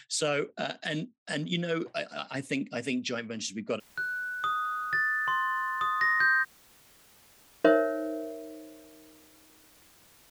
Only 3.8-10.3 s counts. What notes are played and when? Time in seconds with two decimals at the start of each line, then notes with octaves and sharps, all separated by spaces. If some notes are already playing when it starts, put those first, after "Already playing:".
3.98 F#6
4.44 D#6
4.93 A6
5.28 C6
5.81 D#6
6.01 A#6
6.20 G6
7.64 D#4 A#4 C5 C#5 E5